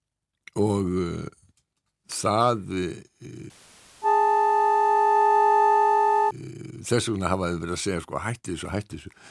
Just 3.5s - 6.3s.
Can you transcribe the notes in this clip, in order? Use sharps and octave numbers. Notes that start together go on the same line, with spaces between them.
G#4 A5